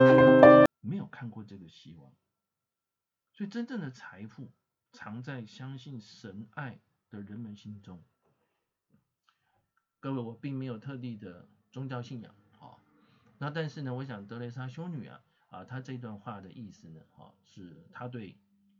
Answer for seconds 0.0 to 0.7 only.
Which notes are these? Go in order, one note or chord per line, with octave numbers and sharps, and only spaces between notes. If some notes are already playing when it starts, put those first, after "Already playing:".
Already playing: C3 C5
D#3
C5
C3
D#3 D5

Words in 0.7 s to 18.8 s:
没有看过这个希望。所以，真正的财富藏在相信神爱的人们心中。各位，我并没有特地的。”宗教信仰，好，那但是呢，我想德雷莎修女啊，啊，她这段话的意思呢，哈，是她对